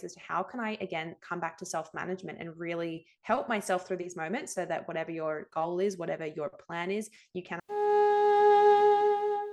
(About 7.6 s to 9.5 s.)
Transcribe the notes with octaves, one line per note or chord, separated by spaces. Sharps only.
G#4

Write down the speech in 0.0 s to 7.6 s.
as to how can i again come back to self management and really help myself through these moments so that whatever your goal is whatever your plan is you can